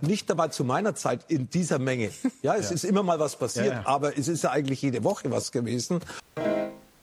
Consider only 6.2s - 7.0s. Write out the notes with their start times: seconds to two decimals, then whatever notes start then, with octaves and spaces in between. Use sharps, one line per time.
6.37 D#3
6.41 E4
6.44 G#3
6.48 C4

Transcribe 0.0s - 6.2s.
nicht dabei zu meiner Zeit in dieser Menge. Ja, es ja. ist immer mal was passiert, ja, aber es ist ja eigentlich jede Woche was gewesen.